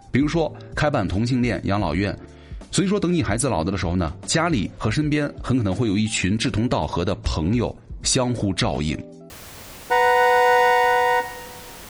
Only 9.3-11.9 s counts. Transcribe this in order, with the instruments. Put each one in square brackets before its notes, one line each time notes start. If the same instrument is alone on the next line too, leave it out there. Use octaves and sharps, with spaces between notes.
[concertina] B4 F#5 A#5